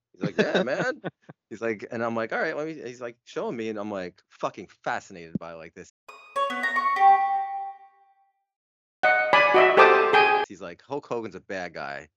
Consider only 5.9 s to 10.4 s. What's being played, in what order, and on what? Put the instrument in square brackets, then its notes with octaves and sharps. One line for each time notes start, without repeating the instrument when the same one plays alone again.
[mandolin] D#6
C#5
B3
A#5
C#6
G4
[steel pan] D#5 F#5
D5 G#5 B5
F#4 D#5 E5
G4 A4 C5 A5 D6 D#6
G#4 G5 G#5